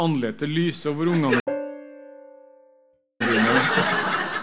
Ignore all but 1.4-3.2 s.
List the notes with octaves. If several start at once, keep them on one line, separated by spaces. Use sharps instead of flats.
D4 C5 C#5